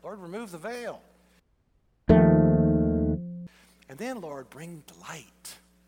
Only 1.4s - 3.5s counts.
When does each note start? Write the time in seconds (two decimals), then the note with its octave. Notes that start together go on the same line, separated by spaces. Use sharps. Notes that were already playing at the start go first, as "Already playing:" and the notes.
2.09 D#2 D#3 F3 A3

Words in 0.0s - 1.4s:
Lord, remove the veil.